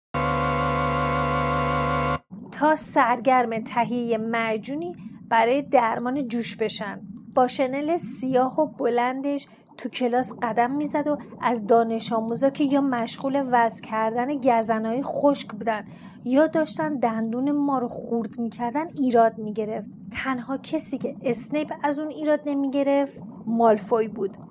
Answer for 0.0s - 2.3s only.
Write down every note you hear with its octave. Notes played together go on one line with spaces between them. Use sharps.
D2 B3 C5 C#5 F5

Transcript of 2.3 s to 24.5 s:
تا سرگرم تهیه معجونی برای درمان جوش بشن. با شنل سیاه و بلندش تو کلاس قدم می‌زد و از دانش آموزا که یا مشغول وزن کردن گزنه‌های خشک بودن یا داشتن دندون مار رو خورد می‌کردن ایراد می‌گرفت. تنها کسی که اسنیپ از اون ایراد نمی‌گرفت مالفوی بود.